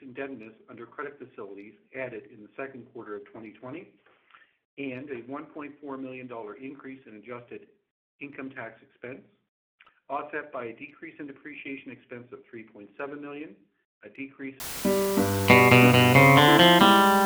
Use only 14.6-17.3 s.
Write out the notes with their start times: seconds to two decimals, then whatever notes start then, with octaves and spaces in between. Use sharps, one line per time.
14.85 G3
15.17 G2
15.50 B2 G3
15.72 B2
15.83 G2
15.94 B2
16.15 C#3 C4
16.37 D3
16.47 E4
16.59 F3
16.81 G3 G#3